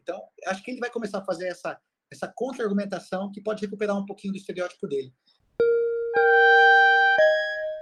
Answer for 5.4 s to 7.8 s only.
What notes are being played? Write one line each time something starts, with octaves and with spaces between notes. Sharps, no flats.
A#4
A#4 G5
D#5 G#6